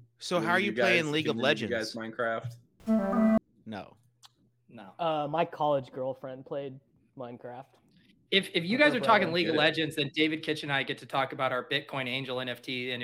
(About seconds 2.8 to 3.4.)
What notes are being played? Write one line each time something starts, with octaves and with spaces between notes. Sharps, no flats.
A3
G3
B3
A3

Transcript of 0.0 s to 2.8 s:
So how are you playing guys- League can of you Legends? guys Minecraft?